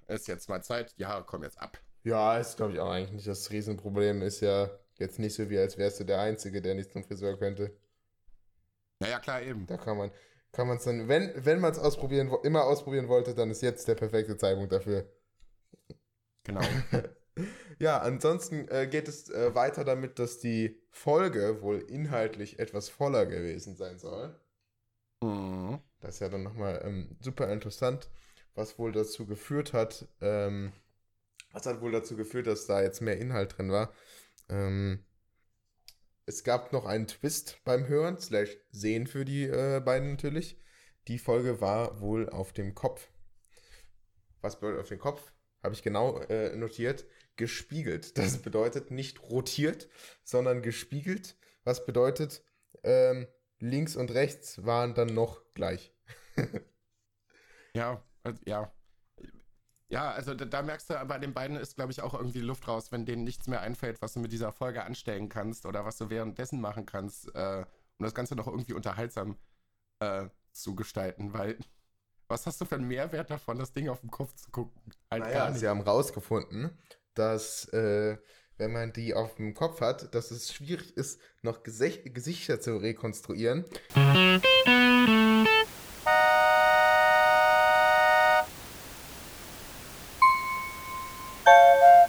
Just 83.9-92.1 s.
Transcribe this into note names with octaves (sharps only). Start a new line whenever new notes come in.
C#3
F#3
C5
B3
A3
A4
D#5 F#5 A#5
C6 C#7
C#5 F5 A5 G6
F5